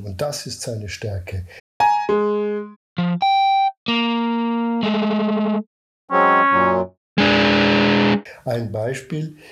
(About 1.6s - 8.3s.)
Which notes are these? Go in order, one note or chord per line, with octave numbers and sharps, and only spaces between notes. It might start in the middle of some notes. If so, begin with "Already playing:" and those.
G#5 A#5
G#3
F3
G5
A#3
G#3 A3
F#3 G#3 C4 C#4
F#2 A#2 F#3
G#3 D4